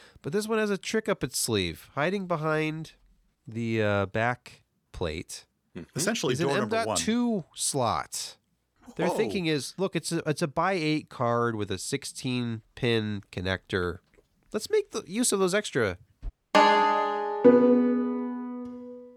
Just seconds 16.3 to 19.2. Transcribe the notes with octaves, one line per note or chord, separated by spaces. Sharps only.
G#3 D4 G#4
B3